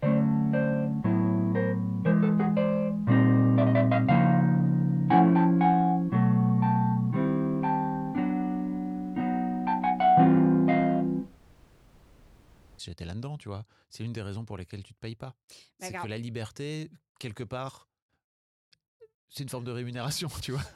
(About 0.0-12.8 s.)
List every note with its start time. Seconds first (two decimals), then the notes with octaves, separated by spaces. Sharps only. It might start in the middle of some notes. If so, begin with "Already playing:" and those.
0.02 D3 F#3 A3 C#4 C5 D5
0.53 C5 D5
1.04 A2 F#3 B3 E4
1.55 A#4 C5
2.05 E3 G#3 A#4 C5
2.23 A4 B4
2.39 F#4 G#4
2.57 C5 D5
3.07 A#2 G3 C4 D#4
3.58 D5 E5
3.67 D#5
3.75 D5 E5
3.91 D#5 F5
4.08 C#3 F3 A#3 D#4 F5
5.10 F3 A3 C#4 E4 F#5 G#5
5.35 G5 A5
5.61 F#5 G#5
6.12 B2 F#3 A3
6.62 G5 A5
7.13 D#3 G3 C4 E4
7.63 G5 A5
8.15 F#3 B3 D4
9.16 F#3 B3 D#4
9.67 G5 A5
9.84 F#5 G#5
10.00 E5 F#5
10.17 E3 G3 C4 F4
10.68 D#5 F5